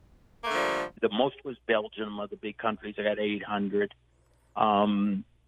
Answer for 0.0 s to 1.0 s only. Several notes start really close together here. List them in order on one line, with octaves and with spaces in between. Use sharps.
A#3 A3 D3 F3 G3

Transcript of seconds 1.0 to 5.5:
The most was Belgium of the big countries. They got 800. Um,